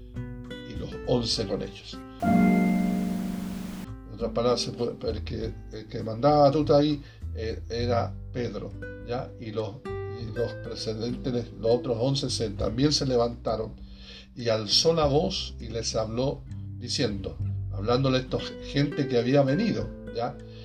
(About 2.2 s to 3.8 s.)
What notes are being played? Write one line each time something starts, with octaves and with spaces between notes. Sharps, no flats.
F#3 G#3 A#3 D4 F5